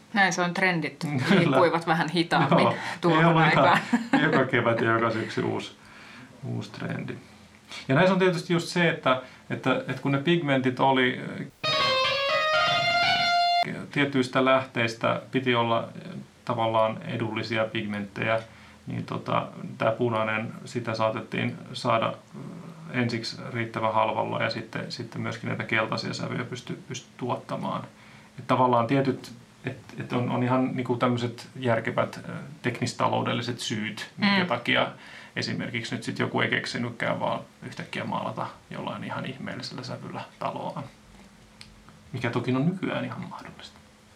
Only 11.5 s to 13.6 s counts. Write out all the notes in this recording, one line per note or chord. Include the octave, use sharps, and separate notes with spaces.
D#5
C#5
C5
C#5
D#5
F5
D#5
F5
F5
F5
F#5
F5